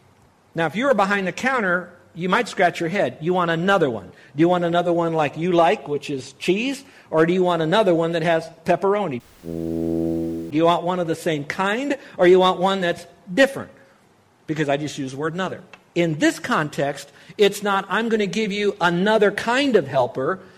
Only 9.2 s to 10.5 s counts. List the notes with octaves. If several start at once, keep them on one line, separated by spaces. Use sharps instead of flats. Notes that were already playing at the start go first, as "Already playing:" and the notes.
E2